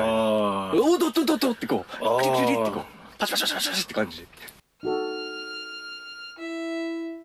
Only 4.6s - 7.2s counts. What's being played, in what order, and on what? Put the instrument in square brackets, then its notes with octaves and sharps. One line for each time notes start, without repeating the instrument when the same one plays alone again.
[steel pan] D#4 F#4 A4 [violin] F6
[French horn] E4 [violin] E5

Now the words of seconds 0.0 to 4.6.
おー、ドッドッドッドってこう、クリクリってこう、パチパチパチパチパチって感じ。